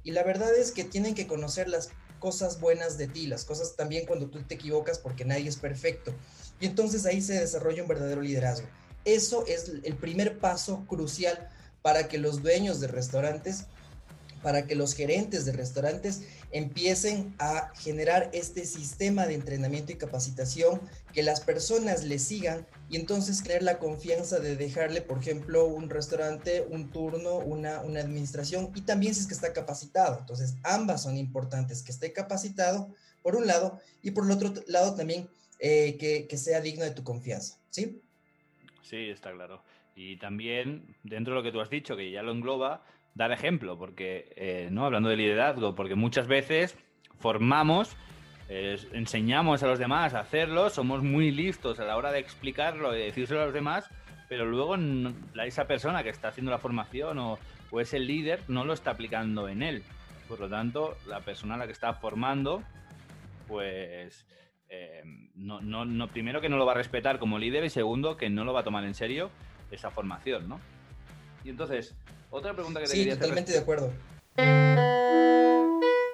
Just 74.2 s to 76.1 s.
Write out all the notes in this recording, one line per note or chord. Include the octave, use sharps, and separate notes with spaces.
D3 C4
B3
E4
B4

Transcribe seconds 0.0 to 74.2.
Y la verdad es que tienen que conocer las cosas buenas de ti, las cosas también cuando tú te equivocas porque nadie es perfecto. Y entonces ahí se desarrolla un verdadero liderazgo. Eso es el primer paso crucial para que los dueños de restaurantes para que los gerentes de restaurantes empiecen a generar este sistema de entrenamiento y capacitación, que las personas le sigan y entonces crear la confianza de dejarle, por ejemplo, un restaurante, un turno, una, una administración y también si es que está capacitado. Entonces, ambas son importantes, que esté capacitado por un lado y por el otro lado también eh, que, sea digno de tu confianza. ¿Sí? Sí, está claro. Y también, dentro de lo que tú has dicho, que ya lo engloba, dar ejemplo, porque, eh, ¿no? Hablando de liderazgo, porque muchas veces formamos, enseñamos a los demás a hacerlo, somos muy listos a la hora de explicarlo y decírselo a los demás, pero luego esa persona que está haciendo la formación o, o es el líder no lo está aplicando en él. Por lo tanto, la persona a la que está formando, pues eh, no, no, no, primero que no lo va a respetar como líder y segundo que no lo va a tomar en serio esa formación, ¿no? Y entonces, otra pregunta que te sí, totalmente de acuerdo.